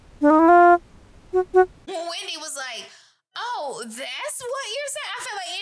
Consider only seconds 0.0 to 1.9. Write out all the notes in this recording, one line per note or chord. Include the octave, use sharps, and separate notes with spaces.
D4
D#4
E4
F4
F#4
F#4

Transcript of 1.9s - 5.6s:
Wendy was like, oh, that's what you're saying. I feel like